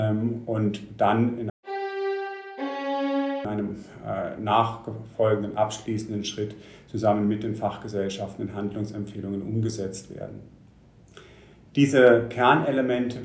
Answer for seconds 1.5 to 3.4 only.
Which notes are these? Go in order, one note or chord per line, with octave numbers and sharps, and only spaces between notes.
G4
C#4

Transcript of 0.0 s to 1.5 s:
und dann in